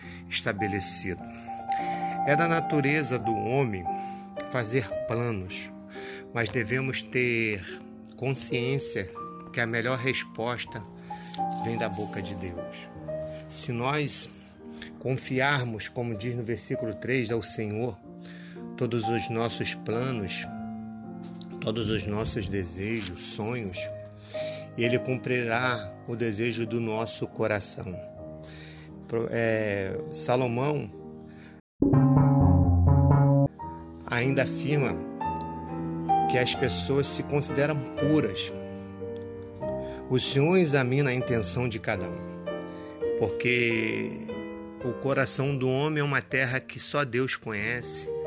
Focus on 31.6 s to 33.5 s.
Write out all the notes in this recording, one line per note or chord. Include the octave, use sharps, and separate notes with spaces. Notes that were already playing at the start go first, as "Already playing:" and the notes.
C#4
C#3 C4
C#3
F2
F2
C#3
C#3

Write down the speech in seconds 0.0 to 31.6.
estabelecidos. É da natureza do homem fazer planos, mas devemos ter consciência que a melhor resposta vem da boca de Deus. Se nós confiarmos, como diz no versículo 3, ao Senhor, todos os nossos planos, todos os nossos desejos, sonhos, Ele cumprirá o desejo do nosso coração. É, Salomão